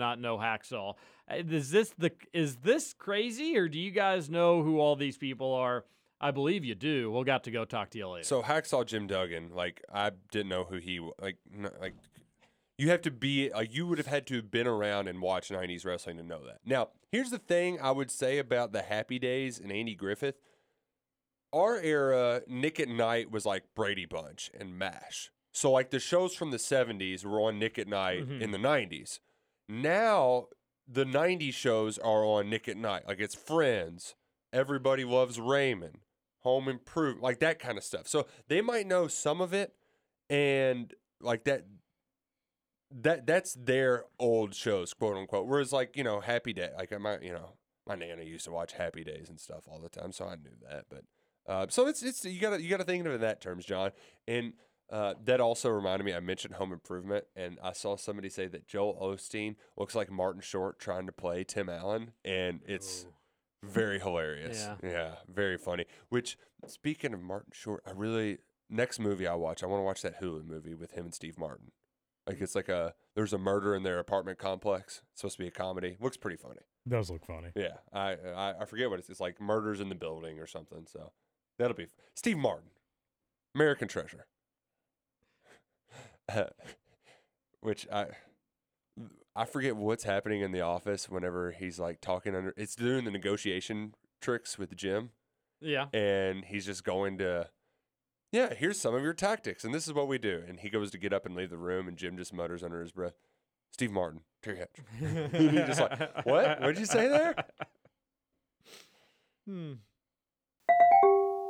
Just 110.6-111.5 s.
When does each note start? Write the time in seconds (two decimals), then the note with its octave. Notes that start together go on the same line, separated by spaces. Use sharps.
110.69 F5
110.80 F5
110.91 G5
111.03 G4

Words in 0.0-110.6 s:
not know Hacksaw. Uh, Is this the is this crazy, or do you guys know who all these people are? I believe you do. We'll got to go talk to you later. So Hacksaw Jim Duggan, like I didn't know who he like like you have to be like you would have had to have been around and watch 90s wrestling to know that. Now, here's the thing I would say about the Happy Days and Andy Griffith. Our era, Nick at Nite was like Brady Bunch and MASH. So like the shows from the 70s were on Nick at Nite mm-hmm. in the 90s. Now the 90s shows are on Nick at Nite. Like it's Friends, Everybody Loves Raymond, Home Improvement, like that kind of stuff. So they might know some of it, and like that. That that's their old shows, quote unquote. Whereas like you know, Happy Day, like my you know, my nana used to watch Happy Days and stuff all the time, so I knew that. But uh, so it's it's you gotta you gotta think of it in that terms, John. And uh, that also reminded me. I mentioned Home Improvement, and I saw somebody say that Joel Osteen looks like Martin Short trying to play Tim Allen, and it's very hilarious. Yeah. yeah, very funny. Which speaking of Martin Short, I really next movie I watch, I want to watch that Hulu movie with him and Steve Martin. Like it's like a there's a murder in their apartment complex. It's supposed to be a comedy. Looks pretty funny. Does look funny. Yeah, I I, I forget what it's. It's like murders in the building or something. So that'll be Steve Martin, American Treasure. which I I forget what's happening in the office whenever he's like talking under. It's doing the negotiation tricks with Jim, Yeah. and he's just going to. Yeah, here's some of your tactics, and this is what we do. And he goes to get up and leave the room, and Jim just mutters under his breath, "Steve Martin, Terry Hatch." He's just like, "What? What'd you say there?" Hmm.